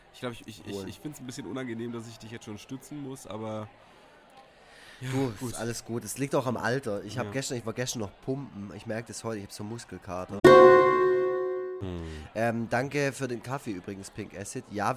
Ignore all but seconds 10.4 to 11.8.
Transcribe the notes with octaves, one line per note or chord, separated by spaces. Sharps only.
F#4 C5